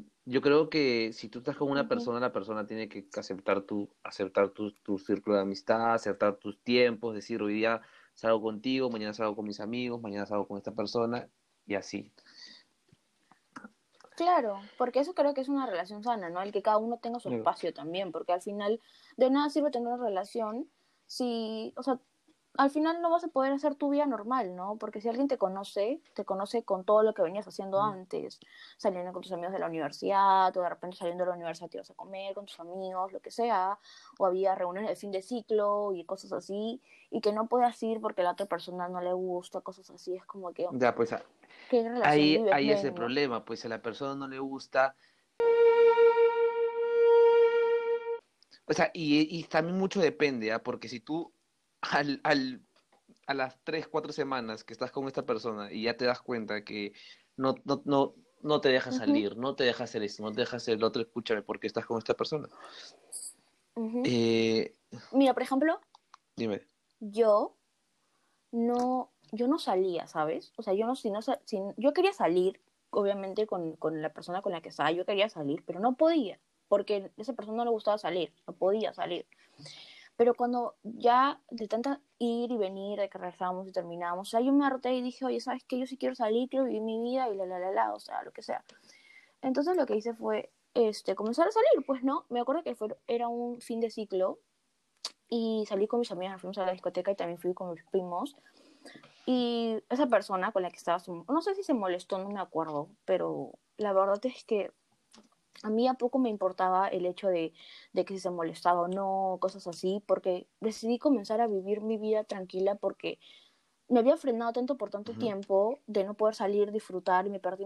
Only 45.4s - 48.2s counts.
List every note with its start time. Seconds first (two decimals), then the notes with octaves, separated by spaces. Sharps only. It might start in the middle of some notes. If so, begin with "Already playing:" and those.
Already playing: A#4
46.80 A#4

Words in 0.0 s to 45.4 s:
Yo creo que si tú estás con una persona, la persona tiene que aceptar tu, aceptar tu, tu círculo de amistad, aceptar tus tiempos, decir hoy día salgo contigo, mañana salgo con mis amigos, mañana salgo con esta persona y así. Claro, porque eso creo que es una relación sana, ¿no? El que cada uno tenga su espacio también, porque al final de nada sirve tener una relación si, o sea, al final no vas a poder hacer tu vida normal, ¿no? Porque si alguien te conoce, te conoce con todo lo que venías haciendo antes, saliendo con tus amigos de la universidad, o de repente saliendo de la universidad te ibas a comer con tus amigos, lo que sea, o había reuniones de fin de ciclo y cosas así, y que no puedas ir porque a la otra persona no le gusta, cosas así, es como que... Ya, pues ahí, ahí es el problema, pues a la persona no le gusta,